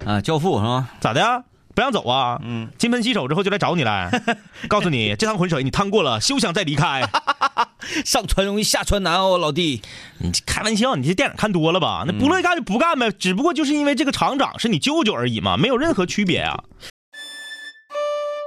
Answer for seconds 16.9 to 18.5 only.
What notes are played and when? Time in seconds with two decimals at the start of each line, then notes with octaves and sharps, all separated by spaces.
17.14 A6
17.90 D5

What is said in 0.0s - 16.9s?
啊，教父是吧？咋的呀？不让走啊？嗯，金盆洗手之后就来找你来，告诉你这趟浑水你趟过了，休想再离开。上船容易下船难哦，老弟。你开玩笑，你这电影看多了吧？那不乐意干就不干呗，只不过就是因为这个厂长是你舅舅而已嘛，没有任何区别啊。